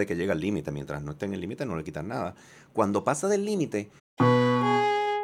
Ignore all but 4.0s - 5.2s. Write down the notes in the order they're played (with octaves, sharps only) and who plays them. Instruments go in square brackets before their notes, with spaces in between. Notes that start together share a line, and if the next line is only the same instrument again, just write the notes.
[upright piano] B2 [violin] B4
[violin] G#4